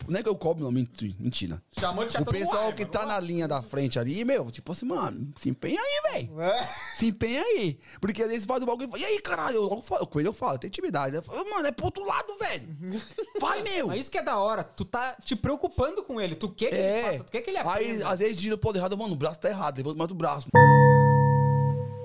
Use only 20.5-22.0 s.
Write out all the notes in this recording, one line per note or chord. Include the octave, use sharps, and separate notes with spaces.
G#2 C#3 B4 A#5 A6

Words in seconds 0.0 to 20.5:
Não é que eu cobro, não, menti- mentira. Chamou de O pessoal no que ar, tá na linha da frente ali, meu, tipo assim, mano, se empenha aí, velho. É. Se empenha aí. Porque às vezes faz o bagulho e fala, e aí, caralho? Eu logo falo, com ele eu falo, tem intimidade. Eu falo, mano, é pro outro lado, velho. Vai, meu. Mas isso que é da hora. Tu tá te preocupando com ele. Tu quer que ele É. faça, tu quer que ele Aí, aprenda. às vezes, gira o poder errado, mano, o braço tá errado, levanta mais o braço,